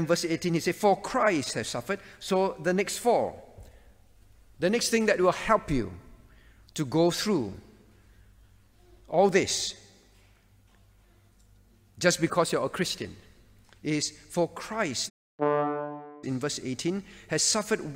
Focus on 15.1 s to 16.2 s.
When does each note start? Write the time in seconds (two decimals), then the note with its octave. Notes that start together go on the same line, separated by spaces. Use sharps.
15.40 D3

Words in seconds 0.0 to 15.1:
verse 18, he says, for Christ has suffered. So, the next four, the next thing that will help you to go through all this just because you're a Christian is for Christ